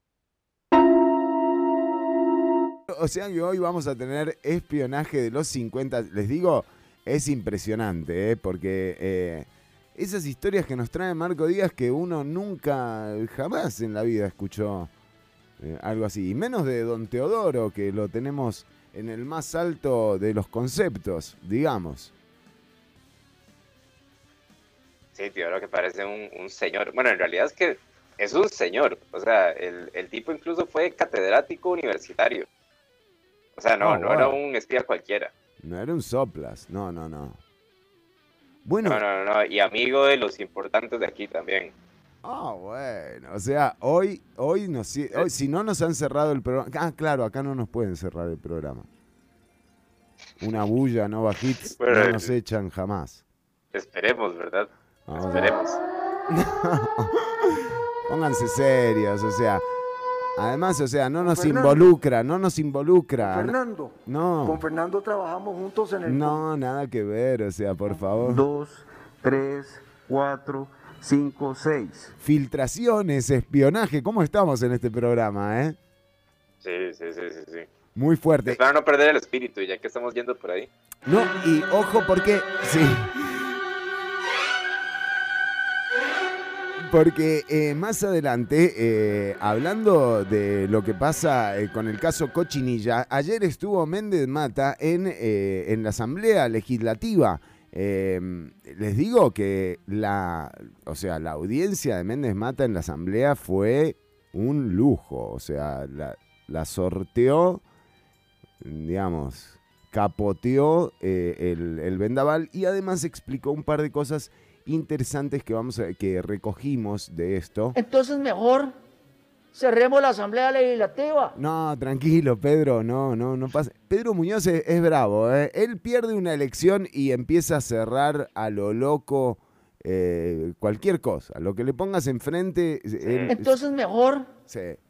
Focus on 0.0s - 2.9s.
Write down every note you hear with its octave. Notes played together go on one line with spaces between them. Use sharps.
C#4 E4 F4 E5 A#5